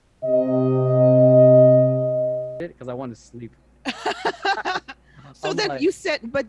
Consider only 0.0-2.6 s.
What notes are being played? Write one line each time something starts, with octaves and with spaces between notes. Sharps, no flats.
C3 D#5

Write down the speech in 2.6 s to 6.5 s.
it because I want to sleep. So I'm then like- you said, but